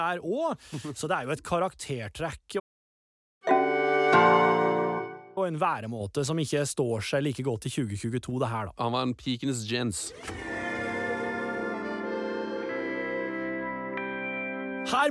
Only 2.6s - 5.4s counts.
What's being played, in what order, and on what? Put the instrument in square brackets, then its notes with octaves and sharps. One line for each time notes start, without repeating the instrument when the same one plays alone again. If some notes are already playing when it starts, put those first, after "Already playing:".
[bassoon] D3 [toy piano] C#4 F#4 E5 [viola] G4 F#5
[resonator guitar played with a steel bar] A#2 F3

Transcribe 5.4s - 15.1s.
og en væremåte som ikke står seg like godt i 2022, det her, da. Han var en pikenes gens. Her